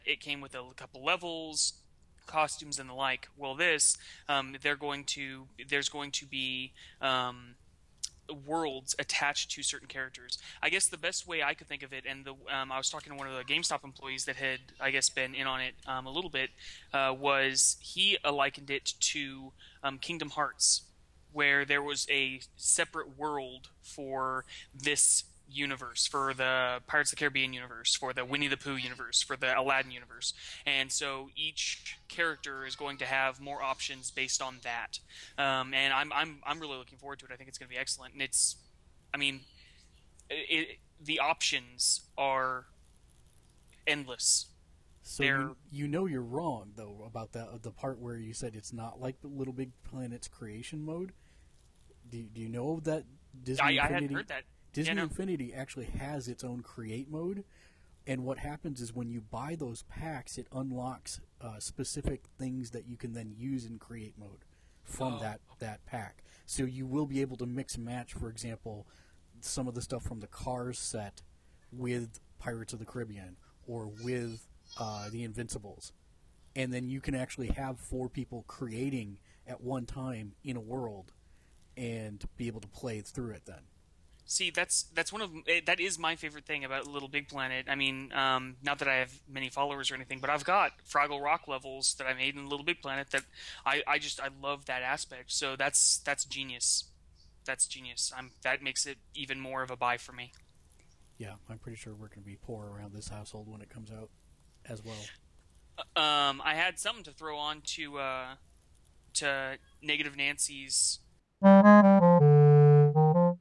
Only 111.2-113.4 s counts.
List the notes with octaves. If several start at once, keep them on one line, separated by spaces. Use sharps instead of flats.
G3
G#3
G3
F3
D3
D#3
F3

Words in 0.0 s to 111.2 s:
it came with a couple levels, costumes and the like. Well, this um, they're going to there's going to be um, worlds attached to certain characters. I guess the best way I could think of it, and the um, I was talking to one of the GameStop employees that had, I guess, been in on it um, a little bit, uh, was he likened it to um, Kingdom Hearts, where there was a separate world for this universe, for the Pirates of the Caribbean universe, for the Winnie the Pooh universe, for the Aladdin universe. And so each character is going to have more options based on that. Um, and I'm, I'm, I'm really looking forward to it. I think it's going to be excellent. And it's, I mean, it, the options are endless. So you, you, know you're wrong though about the the part where you said it's not like the Little Big Planet's creation mode. Do, do you know that Disney I, Infinity? I hadn't heard that. Disney yeah, no. Infinity actually has its own create mode, and what happens is when you buy those packs, it unlocks uh, specific things that you can then use in create mode from Oh. that that pack. So you will be able to mix and match, for example, some of the stuff from the Cars set with Pirates of the Caribbean or with uh, the Invincibles, and then you can actually have four people creating at one time in a world, and be able to play through it then. See, that's that's one of eh, that is my favorite thing about Little Big Planet. I mean, um, not that I have many followers or anything, but I've got Fraggle Rock levels that I made in Little Big Planet that I, I just I love that aspect. So that's that's genius. That's genius. I'm that makes it even more of a buy for me. Yeah, I'm pretty sure we're going to be poor around this household when it comes out as well. Um, I had something to throw on to uh, to Negative Nancy's